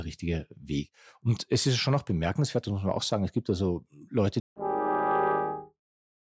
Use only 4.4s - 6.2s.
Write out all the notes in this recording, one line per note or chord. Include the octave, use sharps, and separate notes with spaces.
G#1 D#2 D#3 G3 G4 G#4